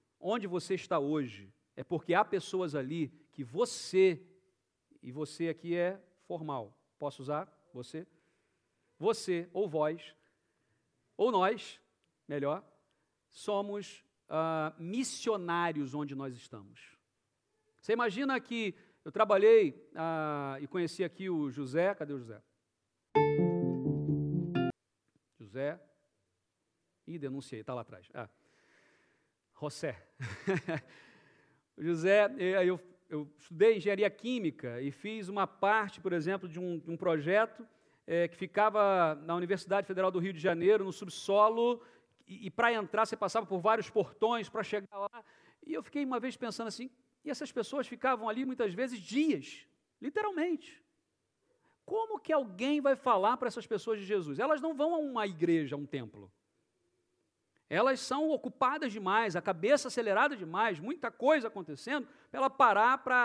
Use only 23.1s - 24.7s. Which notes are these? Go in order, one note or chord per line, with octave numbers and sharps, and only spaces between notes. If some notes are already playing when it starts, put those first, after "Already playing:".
D2 A4
F3
C3
D2
D2
F3
C3 F4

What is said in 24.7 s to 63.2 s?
José, ih, denunciei, está lá atrás. Ah, José. José, eu, eu estudei engenharia química e fiz uma parte, por exemplo, de um, de um projeto é, que ficava na Universidade Federal do Rio de Janeiro, no subsolo, e, e para entrar você passava por vários portões para chegar lá. E eu fiquei uma vez pensando assim, e essas pessoas ficavam ali muitas vezes dias, literalmente. Como que alguém vai falar para essas pessoas de Jesus? Elas não vão a uma igreja, a um templo. Elas são ocupadas demais, a cabeça acelerada demais, muita coisa acontecendo, para ela parar para